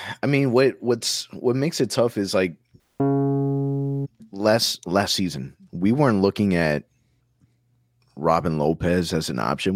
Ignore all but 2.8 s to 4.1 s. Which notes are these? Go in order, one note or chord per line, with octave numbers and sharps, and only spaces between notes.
C#3